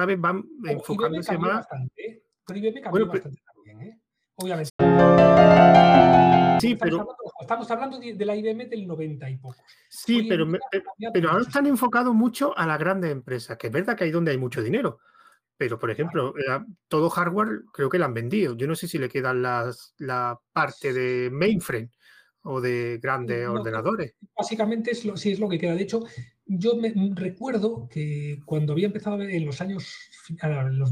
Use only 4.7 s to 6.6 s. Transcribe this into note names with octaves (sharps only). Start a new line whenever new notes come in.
C#3 F3
C5 D5
D5 E5
C#3 F3 D#5 F5
F5
E5 F#5
F5 G5
C3 F3 E5 F#5
F#5 G#5
F5 G5